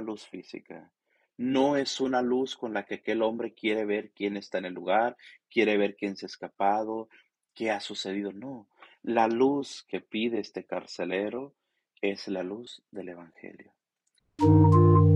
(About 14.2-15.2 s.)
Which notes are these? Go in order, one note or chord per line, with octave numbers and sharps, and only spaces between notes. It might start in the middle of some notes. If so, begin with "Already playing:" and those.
G2 D#3 D#4
F4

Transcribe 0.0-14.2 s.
luz física, no es una luz con la que aquel hombre quiere ver quién está en el lugar, quiere ver quién se ha escapado, qué ha sucedido. No, la luz que pide este carcelero es la luz del Evangelio.